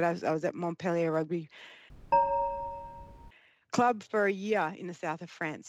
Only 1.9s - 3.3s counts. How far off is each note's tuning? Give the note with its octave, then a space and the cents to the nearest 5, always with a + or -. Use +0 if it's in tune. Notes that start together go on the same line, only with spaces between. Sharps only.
C#5 +10 A#5 +0